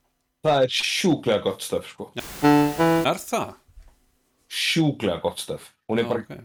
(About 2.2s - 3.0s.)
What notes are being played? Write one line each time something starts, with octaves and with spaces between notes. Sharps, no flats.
D3
E3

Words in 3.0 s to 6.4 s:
er það? sjúklega gott stöf hún er Já, bara ok.